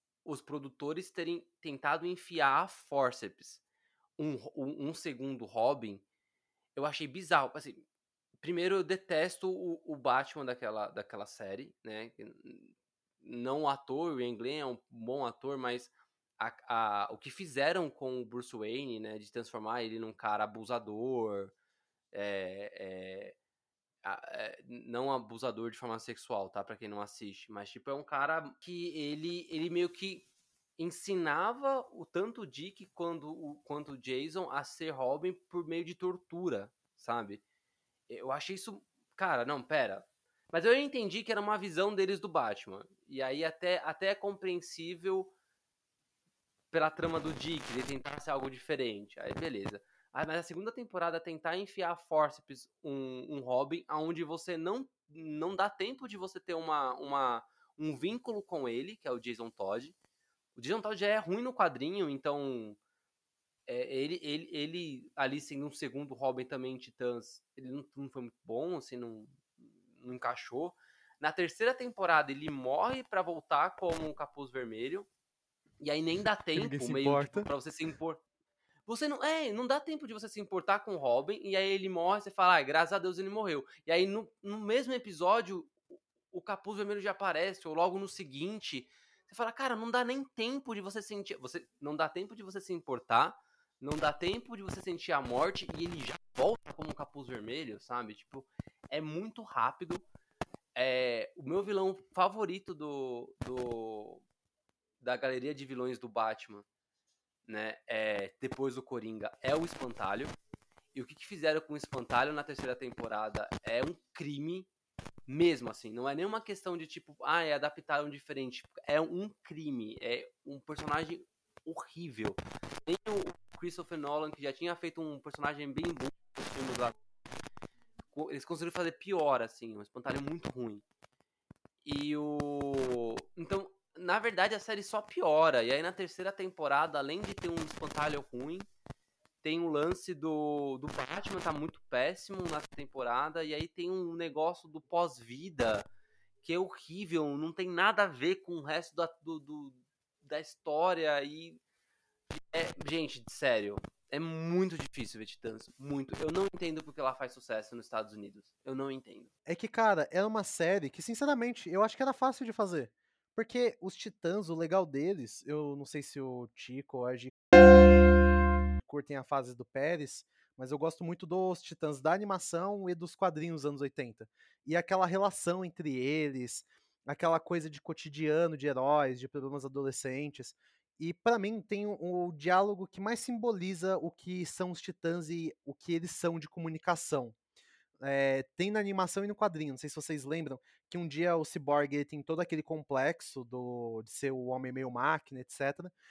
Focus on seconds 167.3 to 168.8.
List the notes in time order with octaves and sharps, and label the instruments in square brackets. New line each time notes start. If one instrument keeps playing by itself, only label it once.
[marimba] D2 G3 [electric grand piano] F4 C5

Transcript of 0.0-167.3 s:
os produtores terem tentado enfiar a forceps um, um, um segundo Robin, eu achei bizarro. Assim, primeiro, eu detesto o, o Batman daquela, daquela série, né? não o ator, o Ian Glenn é um bom ator, mas a, a, o que fizeram com o Bruce Wayne, né, de transformar ele num cara abusador, é, é, é, não abusador de forma sexual, tá, para quem não assiste, mas tipo é um cara que ele ele meio que ensinava o tanto o Dick quanto o, quanto o Jason a ser Robin por meio de tortura, sabe? Eu achei isso, cara, não, pera. Mas eu entendi que era uma visão deles do Batman. E aí até até é compreensível pela trama do Dick, ele tentar ser algo diferente. Aí beleza. Aí, mas a segunda temporada tentar enfiar forceps um, um Robin aonde você não não dá tempo de você ter uma, uma um vínculo com ele, que é o Jason Todd. O Jason Todd já é ruim no quadrinho, então é, ele, ele, ele ali sendo um segundo Robin também em Titãs, ele não, não foi muito bom, assim, não, não encaixou. Na terceira temporada ele morre para voltar como um capuz vermelho. E aí nem dá tempo meio tipo, pra você se impor. Você não. É, não dá tempo de você se importar com o Robin, e aí ele morre, você fala, ah, graças a Deus ele morreu. E aí no, no mesmo episódio, o capuz vermelho já aparece, ou logo no seguinte. Você fala, cara, não dá nem tempo de você sentir. Você, não dá tempo de você se importar, não dá tempo de você sentir a morte, e ele já volta como um capuz vermelho, sabe? Tipo, é muito rápido. É, o meu vilão favorito do, do, da galeria de vilões do Batman, né, é, depois do Coringa, é o Espantalho. E o que, que fizeram com o Espantalho na terceira temporada é um crime mesmo, assim. Não é nenhuma questão de tipo, ah, é adaptaram diferente. É um crime. É um personagem horrível. Tem o Christopher Nolan, que já tinha feito um personagem bem bom nos filmes lá. Eles conseguiram fazer pior, assim. Um espantalho muito ruim. E o. Então, na verdade, a série só piora. E aí, na terceira temporada, além de ter um espantalho ruim, tem o um lance do, do Batman tá muito péssimo na temporada. E aí tem um negócio do pós-vida que é horrível, não tem nada a ver com o resto da, do, do da história. E. É, gente, sério, é muito difícil ver Titãs. Muito. Eu não entendo porque ela faz sucesso nos Estados Unidos. Eu não entendo. É que, cara, é uma série que, sinceramente, eu acho que era fácil de fazer. Porque os Titãs, o legal deles, eu não sei se o Tico ou a G